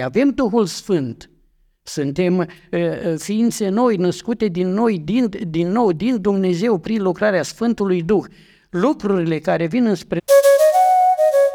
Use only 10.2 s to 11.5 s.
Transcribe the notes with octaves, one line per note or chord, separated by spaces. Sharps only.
C#5
C#5
D#5
F#5
D#5
C#5